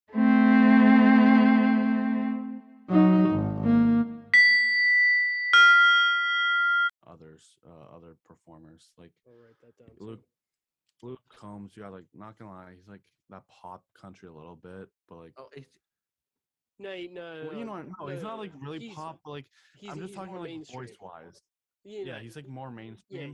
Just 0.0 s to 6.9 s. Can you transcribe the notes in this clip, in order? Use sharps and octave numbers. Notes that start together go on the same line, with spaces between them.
A3 C4
F#3 D#4
G#1
A#3
B6
F6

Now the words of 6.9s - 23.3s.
others uh other performers like I'll write that down. luke Too. Luke combs you got like not gonna lie he's like that pop country a little bit but like Oh, it's No, no, well, you know what no, he's not like really he's- pop but like He's, i'm just talking more like voice wise You yeah he's like more mainstream.